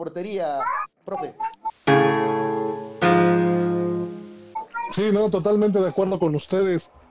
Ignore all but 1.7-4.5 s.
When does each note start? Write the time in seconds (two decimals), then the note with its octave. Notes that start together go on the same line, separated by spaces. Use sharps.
1.87 A2 C#3 G#4
3.02 G#2 F3 G#3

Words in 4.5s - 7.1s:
Sí, no, totalmente de acuerdo con ustedes.